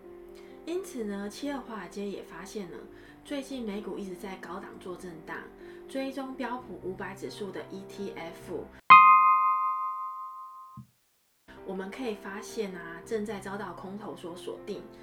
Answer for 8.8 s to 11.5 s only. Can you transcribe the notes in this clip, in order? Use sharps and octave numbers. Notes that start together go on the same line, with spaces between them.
C6 D#6